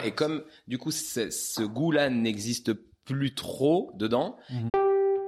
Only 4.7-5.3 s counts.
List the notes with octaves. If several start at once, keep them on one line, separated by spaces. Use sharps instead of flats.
G4